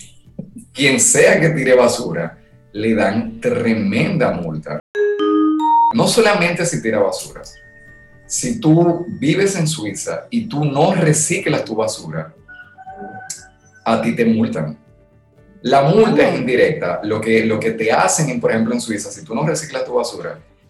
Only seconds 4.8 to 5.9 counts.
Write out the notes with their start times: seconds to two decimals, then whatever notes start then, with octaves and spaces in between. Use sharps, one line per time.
4.95 G#4
5.19 D#4
5.60 A#5